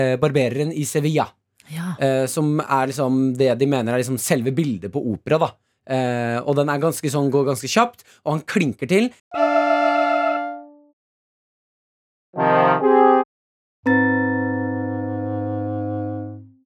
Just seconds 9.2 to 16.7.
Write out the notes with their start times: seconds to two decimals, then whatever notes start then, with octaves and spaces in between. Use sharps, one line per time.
9.34 D4 E5 F5
12.37 C3 D#3 F3
12.81 C4 G4 G#4
13.86 G#2 C4 B4 A#5 A6